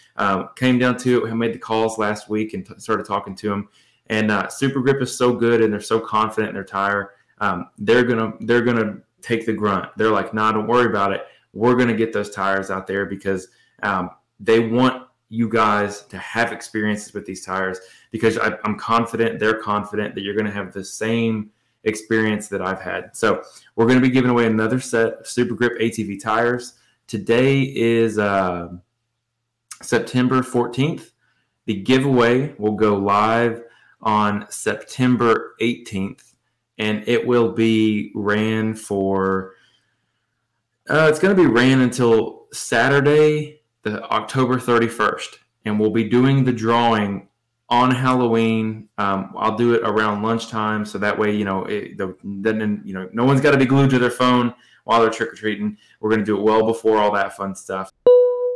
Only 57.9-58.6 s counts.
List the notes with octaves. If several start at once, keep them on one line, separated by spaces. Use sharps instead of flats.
B4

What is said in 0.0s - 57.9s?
uh, came down to it. I made the calls last week and t- started talking to them. And uh, Super Grip is so good, and they're so confident in their tire um, they're gonna they're gonna take the grunt. They're like, nah, don't worry about it. We're gonna get those tires out there because um, they want you guys to have experiences with these tires because I, am confident they're confident that you're gonna have the same experience that I've had. So we're gonna be giving away another set of Super Grip ATV tires. Today is uh, September 14th. The giveaway will go live on September 18th and it will be ran for. Uh, it's going to be ran until Saturday, the October 31st, and we'll be doing the drawing on Halloween. Um, I'll do it around lunchtime, so that way you know it, the, then you know no one's got to be glued to their phone while they're trick or treating. We're going to do it well before all that fun stuff.